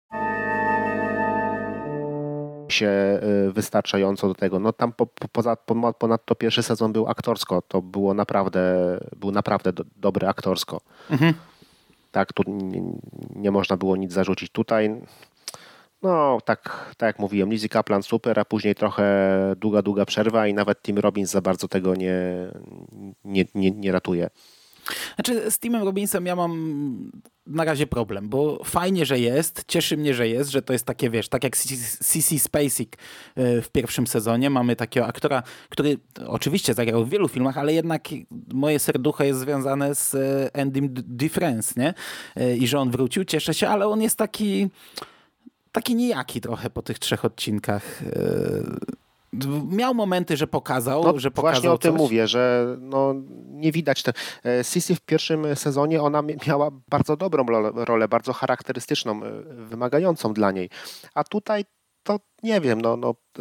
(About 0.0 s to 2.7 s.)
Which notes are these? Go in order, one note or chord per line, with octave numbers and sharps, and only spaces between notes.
G#1 A3 D#5 A5
D3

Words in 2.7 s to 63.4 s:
się y, wystarczająco do tego. No tam po, poza, ponadto pierwszy sezon był aktorsko, to było naprawdę, był naprawdę do, dobry aktorsko. Mhm. Tak, tu nie, nie można było nic zarzucić. Tutaj no, tak, tak jak mówiłem, Lizzie Kaplan super, a później trochę długa, długa przerwa i nawet Tim Robbins za bardzo tego nie, nie, nie, nie ratuje. Znaczy z Timem Robinsem ja mam na razie problem, bo fajnie, że jest, cieszy mnie, że jest, że to jest takie, wiesz, tak jak CC Spacek e, w pierwszym sezonie, mamy takiego aktora, który oczywiście zagrał w wielu filmach, ale jednak moje serducho jest związane z e, Andym Difference, nie? E, I że on wrócił, cieszę się, ale on jest taki taki nijaki trochę po tych trzech odcinkach. E, miał momenty, że pokazał, no, że pokazał Właśnie o tym coś. mówię, że no, nie widać. Te... E, Sisi w pierwszym sezonie ona miała bardzo dobrą rolę, bardzo charakterystyczną, e, wymagającą dla niej. A tutaj to nie wiem, no, no,